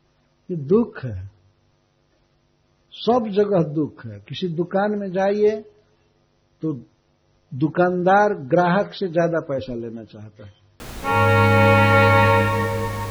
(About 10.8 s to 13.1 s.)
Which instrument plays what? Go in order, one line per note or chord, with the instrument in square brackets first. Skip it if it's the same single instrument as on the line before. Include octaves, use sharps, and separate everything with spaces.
[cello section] G#2 A#4 C#5 [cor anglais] C#4